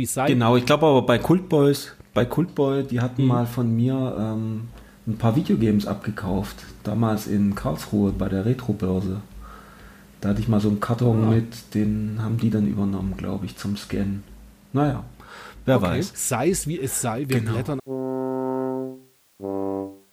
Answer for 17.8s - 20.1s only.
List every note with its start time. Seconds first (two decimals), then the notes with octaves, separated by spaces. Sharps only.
17.88 C3
19.41 G2